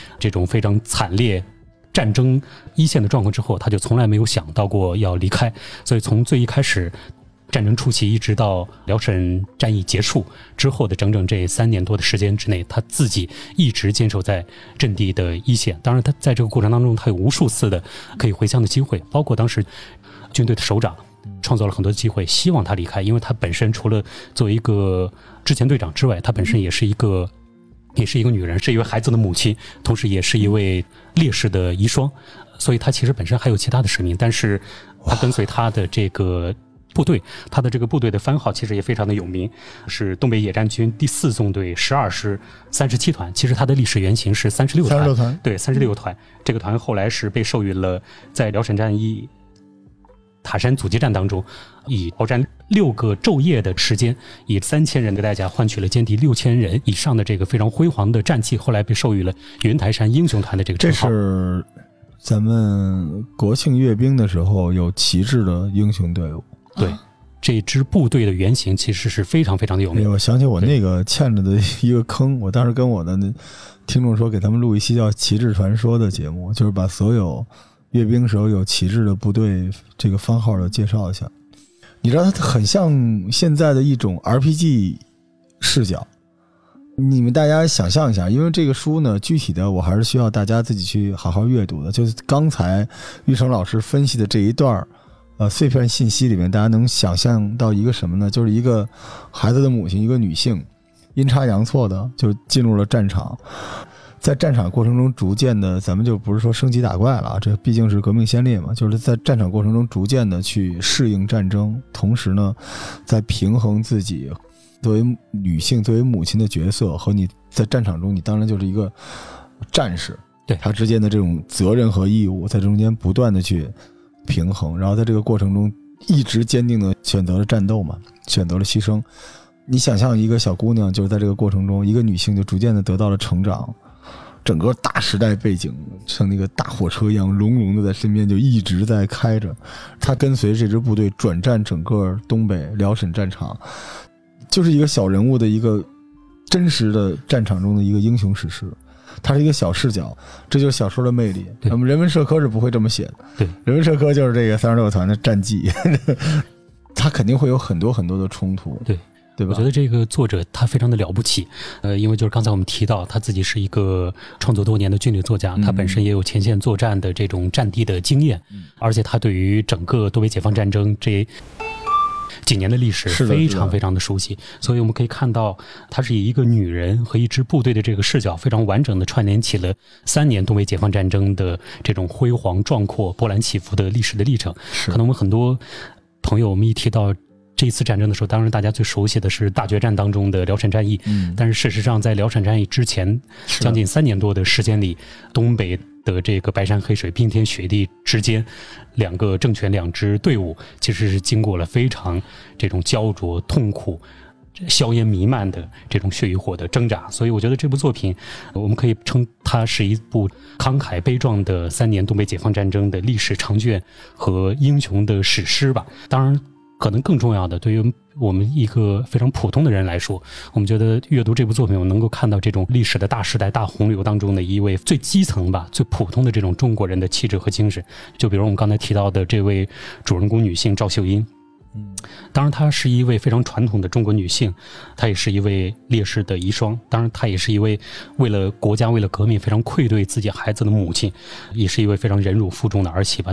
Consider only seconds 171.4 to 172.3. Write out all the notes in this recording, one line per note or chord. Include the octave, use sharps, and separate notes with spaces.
A4
D6